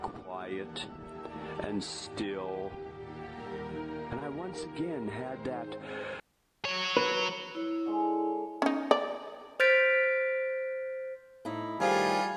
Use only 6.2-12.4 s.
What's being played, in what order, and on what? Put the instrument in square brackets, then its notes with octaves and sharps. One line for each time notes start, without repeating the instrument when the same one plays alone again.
[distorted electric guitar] F#3 C#5
[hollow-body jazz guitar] B4
[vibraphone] E4 C#5
[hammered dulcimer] D3 G#3
[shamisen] C#4 D#4
D5
[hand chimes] C5 F6 G6 A6 B6 D7
[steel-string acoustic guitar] A2 D#4 E4
[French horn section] A2 G4 [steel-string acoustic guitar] D#3 F3 [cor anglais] G3 [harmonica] F4 G#4